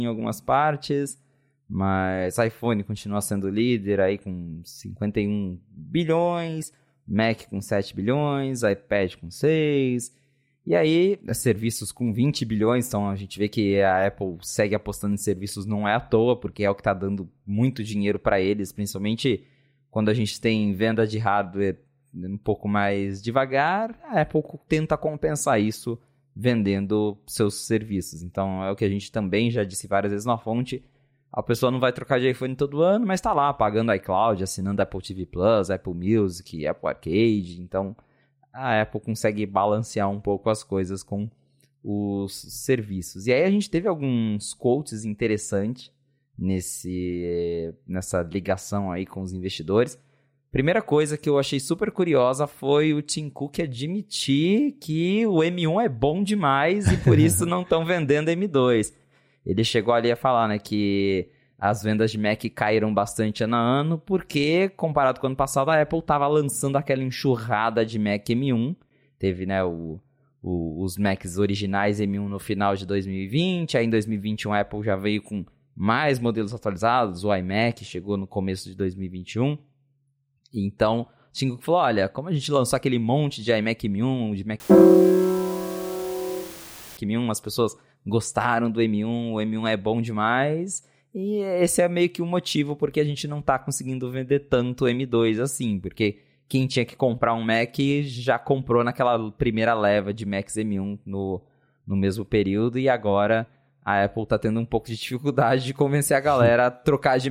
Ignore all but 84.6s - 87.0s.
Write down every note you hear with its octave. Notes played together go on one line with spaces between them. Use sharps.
F#3 E4 C5